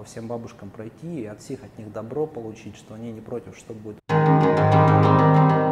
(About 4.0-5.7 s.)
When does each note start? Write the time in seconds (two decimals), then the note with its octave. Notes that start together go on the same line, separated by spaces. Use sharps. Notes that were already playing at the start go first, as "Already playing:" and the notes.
4.09 D#3 G#3
4.26 F#2
4.41 D#3 G#3
4.57 G#2
4.71 D#3 G3 C4 D#4
4.88 G#2
5.02 D#3 G3 C4 D#4
5.19 D#3
5.34 G3 C4
5.49 D#3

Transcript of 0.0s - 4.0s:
всем бабушкам пройти и от всех от них добро получить, что они не против, что будет